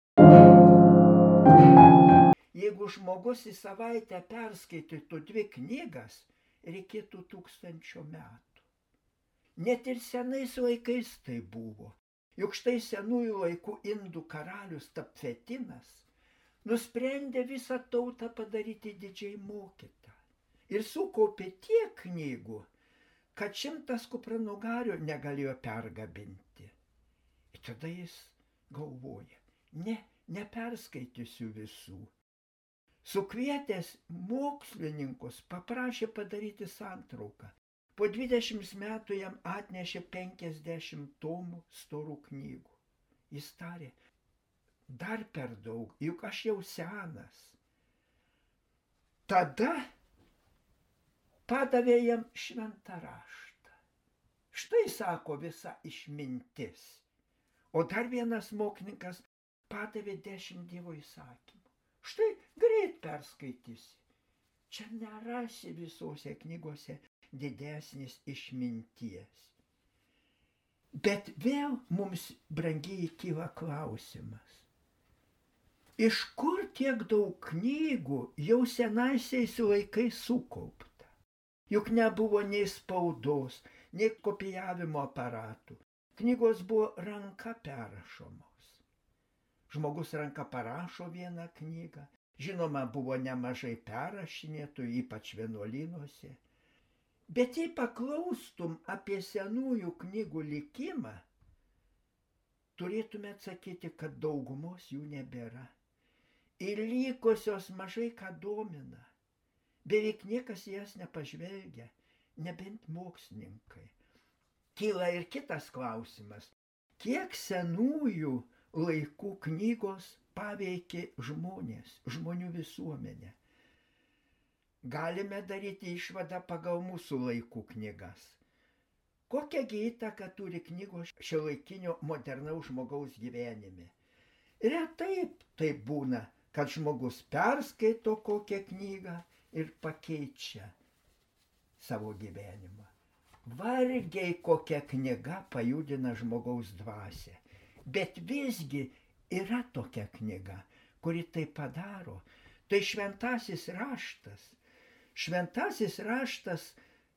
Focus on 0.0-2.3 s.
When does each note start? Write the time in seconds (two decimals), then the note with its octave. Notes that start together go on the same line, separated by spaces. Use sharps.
0.18 G#1 G#2 F3 G#3 C#4 F5
1.46 D#2 C#3 F3 G5
1.77 G#5
2.09 G5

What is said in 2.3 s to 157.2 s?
jeigu žmogus į savaitę perskaitytų dvi knygas, reikėtų tūkstančio metų. Net ir senais laikais tai buvo. Juk štai senųjų laikų indų karalius Tapfetinas nusprendė visą tautą padaryti didžiai mokytą. Ir sukaupė tiek knygų, kad šimtas kupranugarių negalėjo pergabinti. Ir tada jis galvoja, ne, neperskaitysiu visų, Sukvietęs mokslininkus paprašė padaryti santrauką. Po 20 metų jam atnešė 50 tomų storų knygų. Jis tarė, dar per daug, juk aš jau senas. Tada padavė jam šventą raštą. Štai sako visa išmintis. O dar vienas mokslininkas padavė dešimt Dievo įsakymų. Štai greit perskaitysi. Čia nerasi visose knygose didesnis išminties. Bet vėl mums brangiai kyla klausimas. Iš kur tiek daug knygų jau senaisiais laikais sukaupta? Juk nebuvo nei spaudos, nei kopijavimo aparatų. Knygos buvo ranka perrašomos. Žmogus ranka parašo vieną knygą. Žinoma, buvo nemažai perrašinėtų, ypač vienuolynuose. Bet jei paklaustum apie senųjų knygų likimą, turėtume atsakyti, kad daugumos jų nebėra. Ir likusios mažai ką domina. Beveik niekas jas nepažvelgia, nebent mokslininkai. Kyla ir kitas klausimas. Kiek senųjų laikų knygos paveikė žmonės, žmonių visuomenę? Galime daryti išvadą pagal mūsų laikų knygas. Kokią įtaką turi knygos šiuolaikinio modernaus žmogaus gyvenime? Retai taip būna, kad žmogus perskaito kokią knygą ir pakeičia savo gyvenimą. Vargiai kokia knyga pajudina žmogaus dvasę. Bet visgi yra tokia knyga, kuri tai padaro. Tai šventasis raštas. Šventasis raštas